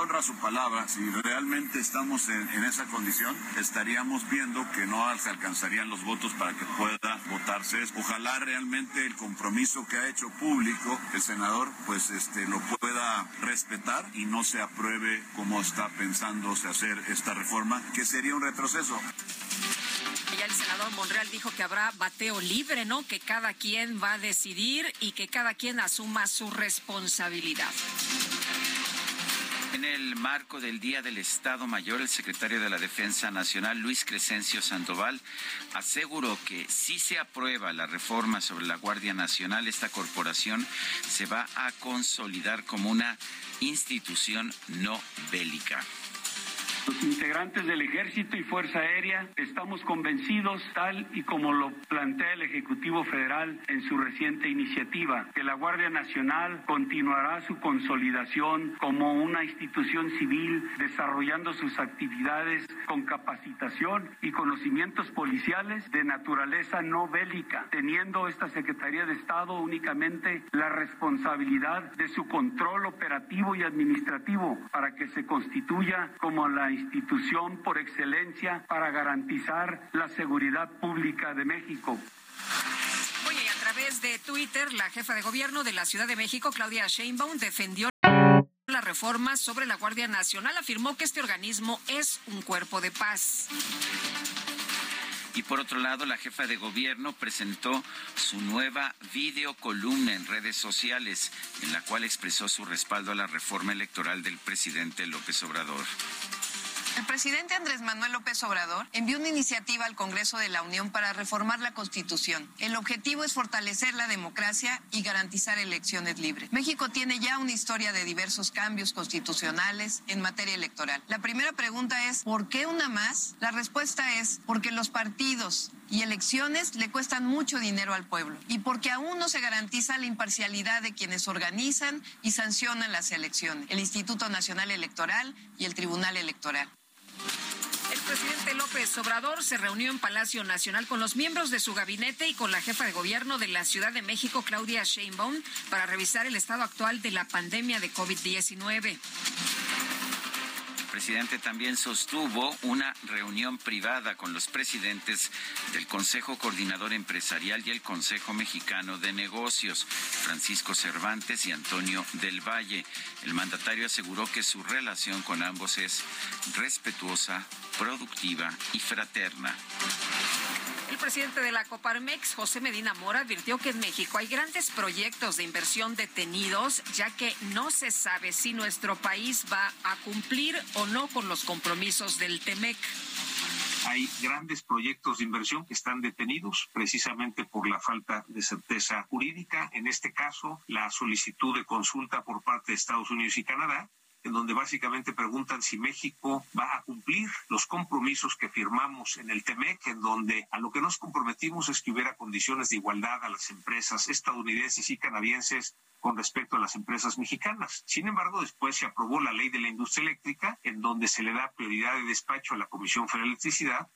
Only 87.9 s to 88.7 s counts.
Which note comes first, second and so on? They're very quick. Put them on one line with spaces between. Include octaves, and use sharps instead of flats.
F#4 G3 C#3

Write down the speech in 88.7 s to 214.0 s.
la reforma sobre la Guardia Nacional. Afirmó que este organismo es un cuerpo de paz. Y por otro lado, la jefa de gobierno presentó su nueva videocolumna en redes sociales, en la cual expresó su respaldo a la reforma electoral del presidente López Obrador. El presidente Andrés Manuel López Obrador envió una iniciativa al Congreso de la Unión para reformar la Constitución. El objetivo es fortalecer la democracia y garantizar elecciones libres. México tiene ya una historia de diversos cambios constitucionales en materia electoral. La primera pregunta es, ¿por qué una más? La respuesta es porque los partidos y elecciones le cuestan mucho dinero al pueblo y porque aún no se garantiza la imparcialidad de quienes organizan y sancionan las elecciones, el Instituto Nacional Electoral y el Tribunal Electoral. El presidente López Obrador se reunió en Palacio Nacional con los miembros de su gabinete y con la jefa de gobierno de la Ciudad de México, Claudia Sheinbaum, para revisar el estado actual de la pandemia de COVID-19. Presidente también sostuvo una reunión privada con los presidentes del Consejo Coordinador Empresarial y el Consejo Mexicano de Negocios, Francisco Cervantes y Antonio del Valle. El mandatario aseguró que su relación con ambos es respetuosa, productiva y fraterna. El presidente de la Coparmex, José Medina Mora, advirtió que en México hay grandes proyectos de inversión detenidos, ya que no se sabe si nuestro país va a cumplir o no con los compromisos del TEMEC. Hay grandes proyectos de inversión que están detenidos precisamente por la falta de certeza jurídica. En este caso, la solicitud de consulta por parte de Estados Unidos y Canadá en donde básicamente preguntan si México va a cumplir los compromisos que firmamos en el TEMEC, en donde a lo que nos comprometimos es que hubiera condiciones de igualdad a las empresas estadounidenses y canadienses con respecto a las empresas mexicanas. Sin embargo, después se aprobó la ley de la industria eléctrica, en donde se le da prioridad de despacho a la Comisión Federal de Electricidad,